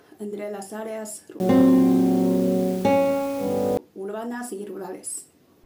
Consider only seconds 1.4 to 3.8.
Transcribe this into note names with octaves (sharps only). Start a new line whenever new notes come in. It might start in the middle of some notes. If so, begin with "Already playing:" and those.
Already playing: A#1 A#2 F#3
C4
C#4
A1 G2 D3 G3 B3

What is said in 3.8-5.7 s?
urbanas y rurales.